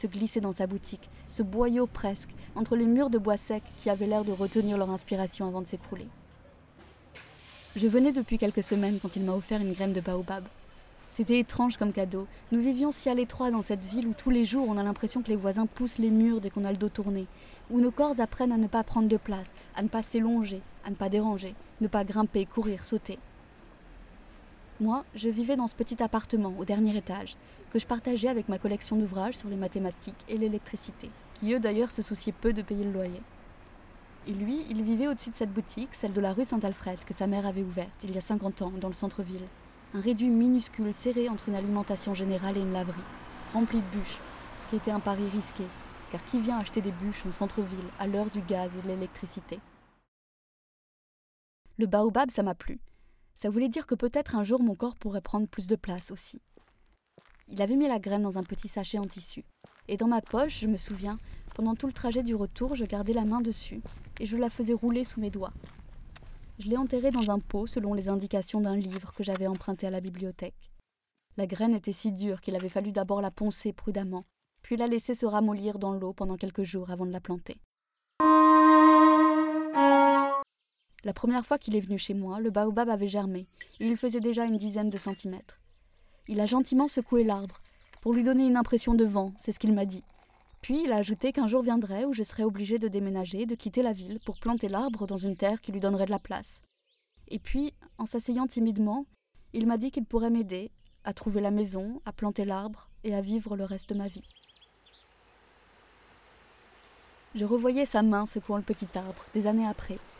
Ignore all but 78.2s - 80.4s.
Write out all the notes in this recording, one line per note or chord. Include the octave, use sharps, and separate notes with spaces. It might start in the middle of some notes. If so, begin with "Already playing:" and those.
Already playing: D#4 C6
C#4 A#5
G#5
A#5
C#6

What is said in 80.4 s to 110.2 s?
La première fois qu'il est venu chez moi, le baobab avait germé, et il faisait déjà une dizaine de centimètres. Il a gentiment secoué l'arbre, pour lui donner une impression de vent, c'est ce qu'il m'a dit. Puis il a ajouté qu'un jour viendrait où je serais obligé de déménager, de quitter la ville, pour planter l'arbre dans une terre qui lui donnerait de la place. Et puis, en s'asseyant timidement, il m'a dit qu'il pourrait m'aider à trouver la maison, à planter l'arbre et à vivre le reste de ma vie. Je revoyais sa main secouant le petit arbre, des années après,